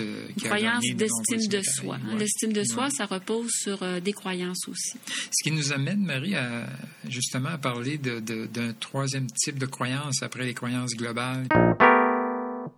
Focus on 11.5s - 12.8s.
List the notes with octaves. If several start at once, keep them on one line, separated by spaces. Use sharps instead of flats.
A#1 D#4
A3 B3 G4 A#4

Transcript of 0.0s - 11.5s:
une croyance d'estime de soi hein. l'estime de soi ça repose sur des croyances aussi. Ce qui nous amène Marie à justement à parler d'un troisième type de croyance après les croyances globales